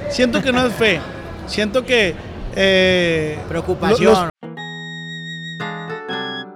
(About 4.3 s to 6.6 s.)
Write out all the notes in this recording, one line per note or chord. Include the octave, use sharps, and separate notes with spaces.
E3 A#3
E2 G#4 A#6
G#3 D4 F5
F#4 A4
C3 F#3 G3 D4 G#6